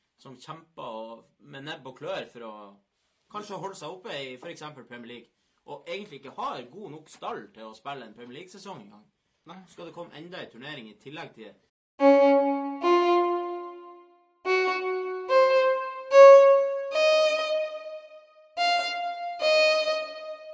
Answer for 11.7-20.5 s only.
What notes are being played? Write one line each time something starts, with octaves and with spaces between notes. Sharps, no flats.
C#4
F4
F#4
C5
C#5
D#5
F5
D#5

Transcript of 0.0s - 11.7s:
som kjemper og, med nebb og klør for å kanskje holde seg oppe i f.eks. Premier League, og egentlig ikke har god nok stall til å spille en Premier League-sesong engang. Skal det komme enda en turnering i tillegg til